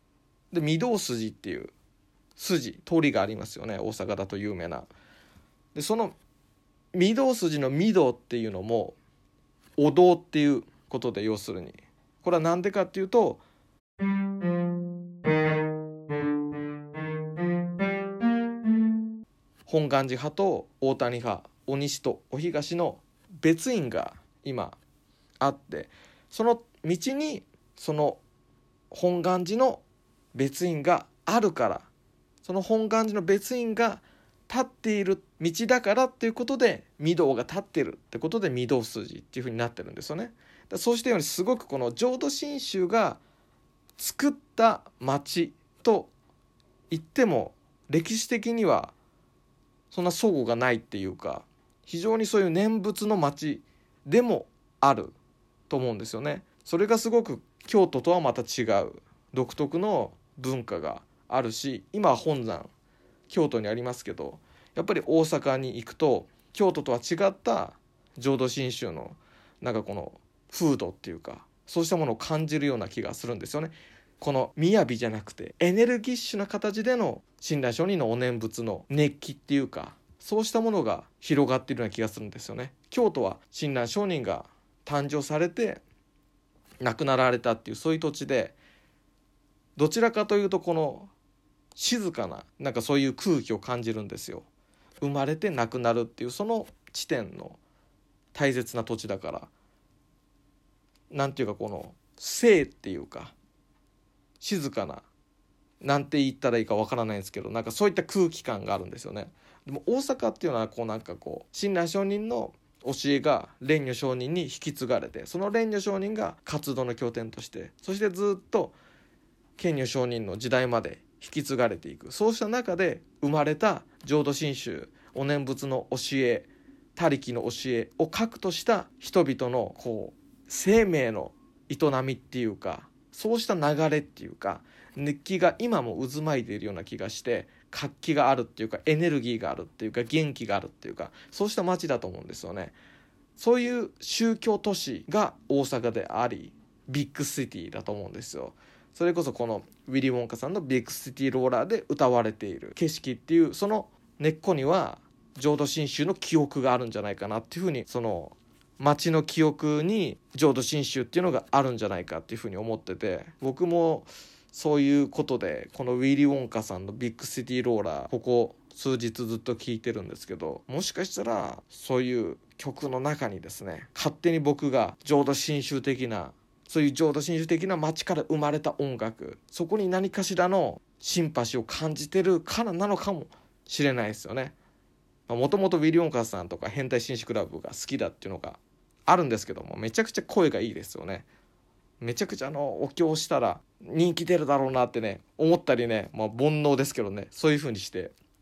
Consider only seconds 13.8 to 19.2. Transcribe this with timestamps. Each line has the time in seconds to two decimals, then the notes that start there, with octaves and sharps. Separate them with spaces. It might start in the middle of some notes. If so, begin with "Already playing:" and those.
13.99 G3
14.41 F3
15.25 D#3
16.10 D3
16.52 D3
16.94 D#3
17.36 F3
17.79 G3
18.21 A#3
18.64 A3